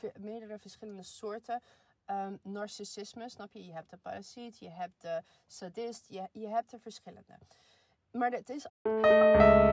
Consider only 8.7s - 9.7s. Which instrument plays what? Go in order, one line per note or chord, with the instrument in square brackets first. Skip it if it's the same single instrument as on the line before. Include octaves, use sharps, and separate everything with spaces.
[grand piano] A3
D#5
A3
D#5
C#2
E5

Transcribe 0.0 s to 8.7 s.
meerdere verschillende soorten um, narcissisme. Snap je? Je hebt de parasiet, je hebt de sadist, je, je hebt er verschillende. Maar het is